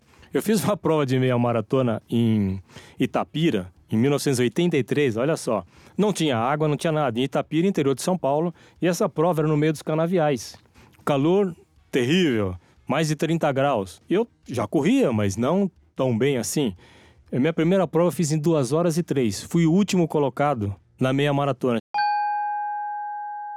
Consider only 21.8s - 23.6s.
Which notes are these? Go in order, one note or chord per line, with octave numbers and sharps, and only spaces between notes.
G#5 G6